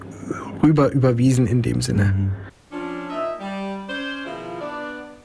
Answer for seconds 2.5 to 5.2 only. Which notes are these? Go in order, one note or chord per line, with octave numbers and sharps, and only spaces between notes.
F3 C#4 D4
A#2 D#4 D#5 E5
G3
C#4 C5 D5
B2 D#3 F3 E4 F4 G#4
B3 D4 D5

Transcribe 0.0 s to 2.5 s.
rüber überwiesen in dem Sinne.